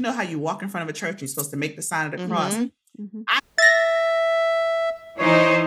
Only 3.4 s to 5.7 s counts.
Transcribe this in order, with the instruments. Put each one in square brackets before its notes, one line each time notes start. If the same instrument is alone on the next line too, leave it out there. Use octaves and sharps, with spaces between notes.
[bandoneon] E5 [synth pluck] A6 A#6
[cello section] E3 D#4 C5 [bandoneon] C#5